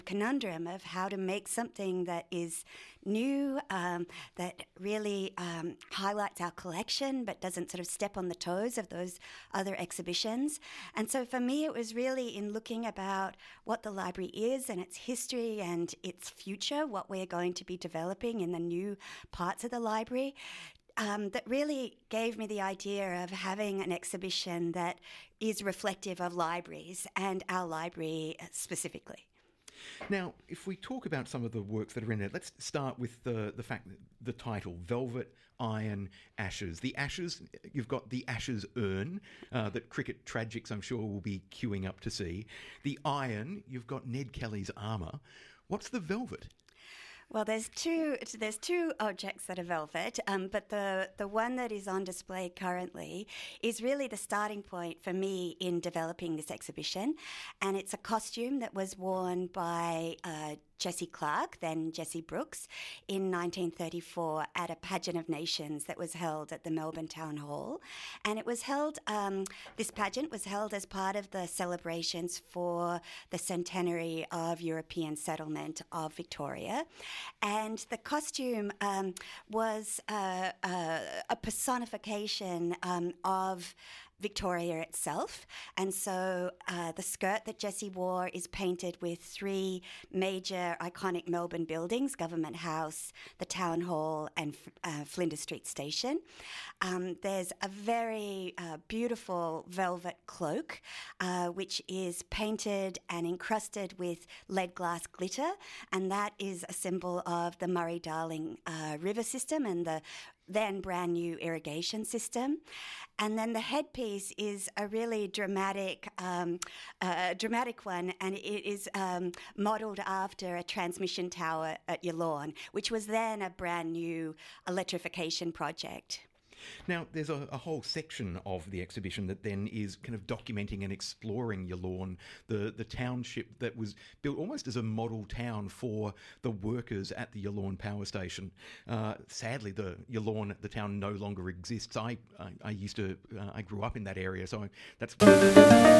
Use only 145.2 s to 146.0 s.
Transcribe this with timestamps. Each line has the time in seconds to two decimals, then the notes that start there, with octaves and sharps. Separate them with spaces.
145.21 G#3
145.27 G3 D4
145.41 G3
145.56 G#3 D4
145.70 A#3
145.85 D#4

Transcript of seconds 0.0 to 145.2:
conundrum of how to make something that is new, um, that really um, highlights our collection but doesn't sort of step on the toes of those other exhibitions. And so for me, it was really in looking about what the library is and its history and its future, what we're going to be developing in the new parts of the library. Um, that really gave me the idea of having an exhibition that is reflective of libraries and our library specifically. Now, if we talk about some of the works that are in there, let's start with the, the fact that the title Velvet, Iron, Ashes. The Ashes, you've got the Ashes urn uh, that Cricket Tragics, I'm sure, will be queuing up to see. The Iron, you've got Ned Kelly's armour. What's the Velvet? Well, there's two. There's two objects that are velvet, um, but the the one that is on display currently is really the starting point for me in developing this exhibition, and it's a costume that was worn by uh, Jessie Clark, then Jessie Brooks, in 1934 at a pageant of nations that was held at the Melbourne Town Hall. And it was held, um, this pageant was held as part of the celebrations for the centenary of European settlement of Victoria. And the costume um, was uh, uh, a personification um, of Victoria itself. And so uh, the skirt that Jessie wore is painted with three major iconic Melbourne buildings Government House, the Town Hall, and uh, Flinders Street Station. Um, there's a very uh, beautiful velvet cloak, uh, which is painted and encrusted with lead glass glitter, and that is a symbol of the Murray Darling uh, River system and the then brand new irrigation system. And then the headpiece is a really dramatic, um, uh, dramatic one, and it is um, modelled after a transmission tower at Yallourn, which was then a brand new electrification project. Now, there's a, a, whole section of the exhibition that then is kind of documenting and exploring Yallourn, the, the township that was built almost as a model town for the workers at the Yallourn power station. Uh, sadly, the Yallourn, the town, no longer exists. I, I, I used to, uh, I grew up in that area, so I, that's